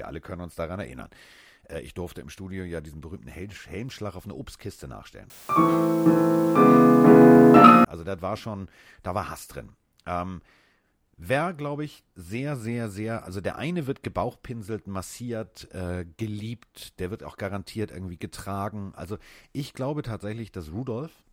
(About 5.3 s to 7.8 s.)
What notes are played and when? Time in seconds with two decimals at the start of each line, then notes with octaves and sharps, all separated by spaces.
5.49 D6
5.56 E3 A3 C4 C#6
6.06 E3 A3 C4
6.55 C#3 E3 G#3 B3 D6
7.04 C#3 E3 G#3 B3
7.54 F3 A#3 D4 E6
7.64 D#6